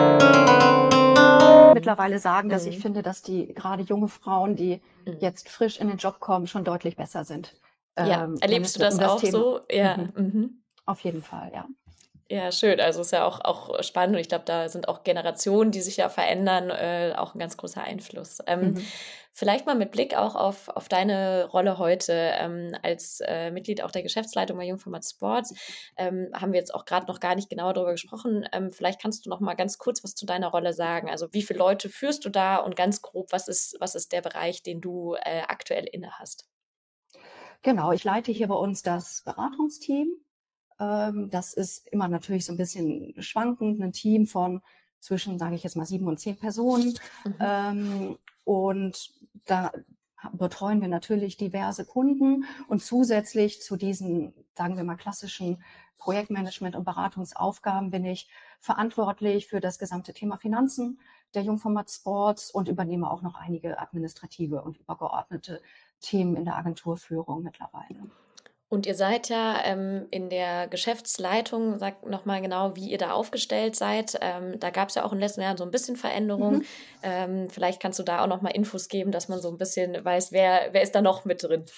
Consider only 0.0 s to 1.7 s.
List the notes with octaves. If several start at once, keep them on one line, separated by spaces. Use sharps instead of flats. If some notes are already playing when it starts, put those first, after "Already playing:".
Already playing: D3 F3 A#3 E4
C#4
C4
B3
C4
C4
D4
D#4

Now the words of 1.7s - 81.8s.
mittlerweile sagen, dass mhm. ich finde, dass die gerade junge Frauen, die mhm. jetzt frisch in den Job kommen, schon deutlich besser sind. Ja, ähm, erlebst du das, das auch Thema. so? Ja. Mhm. mhm. Auf jeden Fall, ja. Ja, schön. Also ist ja auch, auch spannend und ich glaube, da sind auch Generationen, die sich ja verändern, äh, auch ein ganz großer Einfluss. Ähm, mhm. Vielleicht mal mit Blick auch auf, auf deine Rolle heute ähm, als äh, Mitglied auch der Geschäftsleitung bei Jungformat Sports. Ähm, haben wir jetzt auch gerade noch gar nicht genauer darüber gesprochen. Ähm, vielleicht kannst du noch mal ganz kurz was zu deiner Rolle sagen. Also wie viele Leute führst du da und ganz grob, was ist, was ist der Bereich, den du äh, aktuell inne hast? Genau, ich leite hier bei uns das Beratungsteam ähm, das ist immer natürlich so ein bisschen schwankend, ein Team von zwischen, sage ich jetzt mal, sieben und zehn Personen. Mhm. Ähm, und da betreuen wir natürlich diverse Kunden und zusätzlich zu diesen, sagen wir mal, klassischen Projektmanagement- und Beratungsaufgaben bin ich verantwortlich für das gesamte Thema Finanzen der Jungformat Sports und übernehme auch noch einige administrative und übergeordnete Themen in der Agenturführung mittlerweile. Und ihr seid ja ähm, in der Geschäftsleitung, sagt nochmal genau, wie ihr da aufgestellt seid. Ähm, da gab es ja auch in den letzten Jahren so ein bisschen Veränderung. Mhm. Ähm, vielleicht kannst du da auch nochmal Infos geben, dass man so ein bisschen weiß, wer, wer ist da noch mit drin.